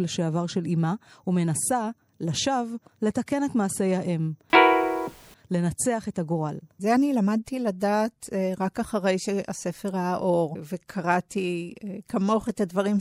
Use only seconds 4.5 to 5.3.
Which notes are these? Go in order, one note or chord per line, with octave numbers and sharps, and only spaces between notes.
E4 F#4 A#4 B4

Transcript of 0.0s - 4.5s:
לשעבר של אמה, ומנסה, לשווא, לתקן את מעשי האם.